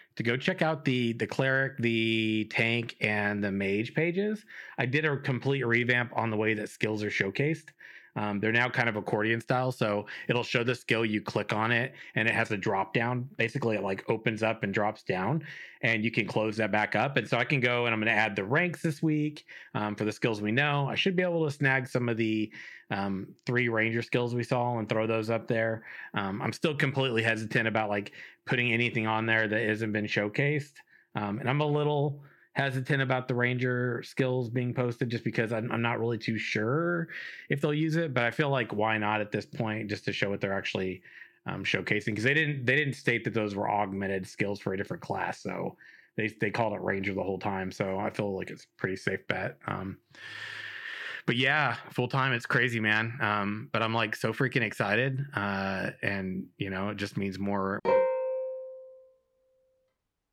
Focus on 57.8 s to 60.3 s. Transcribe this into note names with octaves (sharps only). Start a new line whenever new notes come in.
A#4 C5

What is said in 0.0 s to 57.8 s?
to go check out the the cleric, the tank, and the mage pages. I did a complete revamp on the way that skills are showcased. Um, they're now kind of accordion style, so it'll show the skill. You click on it, and it has a drop down. Basically, it like opens up and drops down, and you can close that back up. And so I can go and I'm going to add the ranks this week um, for the skills we know. I should be able to snag some of the um, three ranger skills we saw and throw those up there. Um, I'm still completely hesitant about like putting anything on there that hasn't been showcased, um, and I'm a little hesitant about the ranger skills being posted just because I'm, I'm not really too sure if they'll use it. But I feel like why not at this point, just to show what they're actually um, showcasing because they didn't they didn't state that those were augmented skills for a different class, so they they called it ranger the whole time. So I feel like it's pretty safe bet. Um, but yeah, full time, it's crazy, man. Um, but I'm like so freaking excited, uh, and you know, it just means more